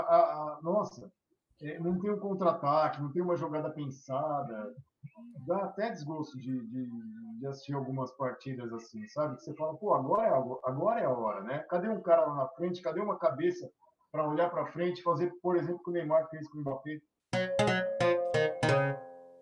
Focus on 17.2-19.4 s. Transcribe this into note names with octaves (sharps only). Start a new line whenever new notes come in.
F#3
G#3
F#3
F3
D#3
D#3
C#3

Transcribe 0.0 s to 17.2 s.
a, a nossa, é, não tem um contra-ataque, não tem uma jogada pensada. Dá até desgosto de, de, de, assistir algumas partidas assim, sabe? Que você fala, pô, agora é, agora é a hora, né? Cadê um cara lá na frente? Cadê uma cabeça para olhar para frente, fazer, por exemplo, o que o Neymar fez com o Mbappé?